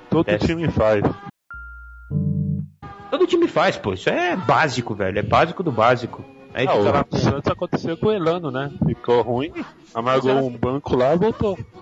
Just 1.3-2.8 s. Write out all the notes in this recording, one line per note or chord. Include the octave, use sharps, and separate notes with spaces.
A#1 F6
F#2 D3 D#3 F3 G3